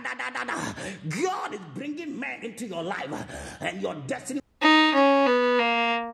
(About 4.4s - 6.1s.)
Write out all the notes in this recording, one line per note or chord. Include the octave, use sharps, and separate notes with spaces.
D#4
C#4
B3
A#3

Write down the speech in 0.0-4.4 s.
da da da. God is bringing men into your life and your destiny